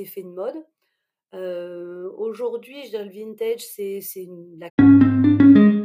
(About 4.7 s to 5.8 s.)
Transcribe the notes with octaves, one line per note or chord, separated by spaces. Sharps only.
G#2 C#4
C4
D4
C#4
G#3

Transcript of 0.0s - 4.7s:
effet de mode. Aujourd'hui, je dirais le vintage, c'est la